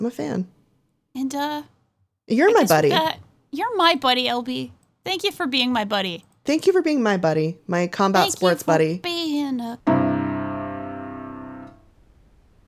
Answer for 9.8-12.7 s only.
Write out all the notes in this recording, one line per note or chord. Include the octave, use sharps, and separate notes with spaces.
G2 C3 E4 A#5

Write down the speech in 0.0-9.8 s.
a fan. And uh, You're I my buddy. that- you're my buddy, LB. Thank you for being my buddy. Thank you for being my buddy, my combat Thank sports you buddy. Being a